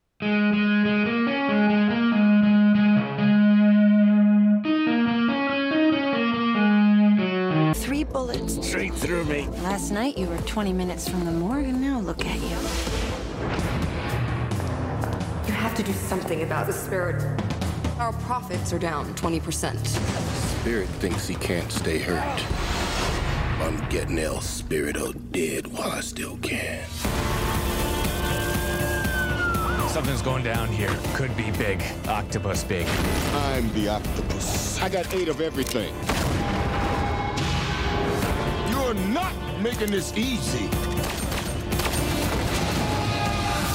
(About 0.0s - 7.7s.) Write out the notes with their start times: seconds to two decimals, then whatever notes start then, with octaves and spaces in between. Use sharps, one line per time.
0.22 G#3
0.53 G#3
0.85 G#3
1.06 A#3
1.27 C#4
1.48 G#3
1.70 G#3
1.90 A#3
2.12 G#3
2.43 G#3
2.75 G#3
2.96 C#3
3.18 G#3
4.65 D#4
4.87 A#3
5.08 A#3
5.28 C#4
5.49 C#4
5.71 D#4
5.92 C#4
6.13 A#3
6.34 A#3
6.55 G#3
7.19 F#3
7.50 D#3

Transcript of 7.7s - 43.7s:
Three bullets. Straight through me. Last night you were 20 minutes from the morgue, and now look at you. You have to do something about the spirit. Our profits are down 20%. Spirit thinks he can't stay hurt. I'm getting El Spirito dead while I still can. Something's going down here. Could be big. Octopus big. I'm the octopus. I got eight of everything. You're not making this easy.